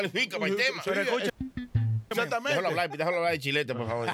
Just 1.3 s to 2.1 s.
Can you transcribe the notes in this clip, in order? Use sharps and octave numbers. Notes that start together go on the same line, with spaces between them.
C4
B3
A2 B3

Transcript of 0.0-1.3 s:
califica para el tema. pero escúchame.